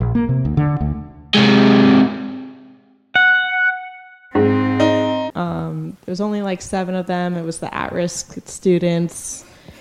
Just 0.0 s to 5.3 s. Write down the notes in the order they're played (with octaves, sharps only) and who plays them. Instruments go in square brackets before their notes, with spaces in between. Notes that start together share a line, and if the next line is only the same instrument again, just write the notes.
[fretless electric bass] A#1
A#3
C3
D2
D3
D2
[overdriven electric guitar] C3 G#3
[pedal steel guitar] F#5
[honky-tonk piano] G#2 [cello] C4
[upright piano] D#4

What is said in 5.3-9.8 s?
Um, there was only like seven of them. It was the at-risk students.